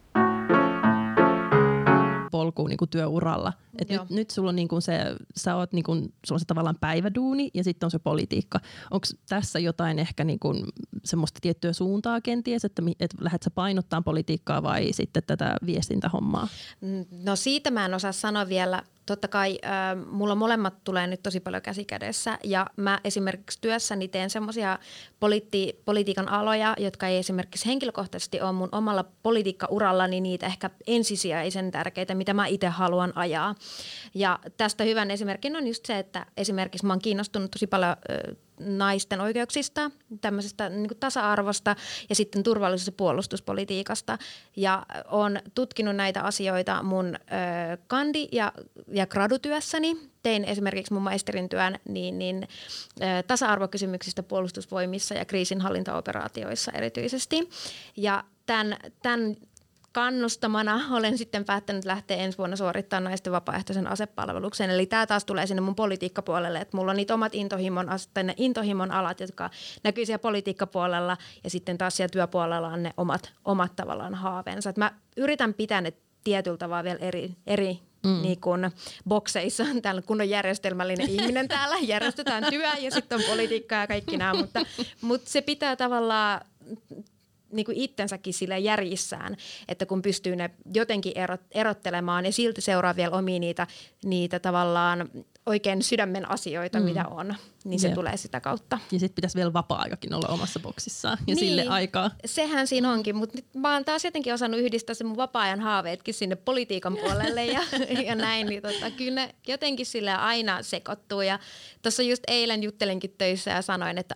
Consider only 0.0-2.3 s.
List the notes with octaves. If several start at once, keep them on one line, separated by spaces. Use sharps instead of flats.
A2 F#4
F3 A3 C#4
A2
F3 A3 C#4
C#2 G#3 G#4
C#3 F#3 A3 C#4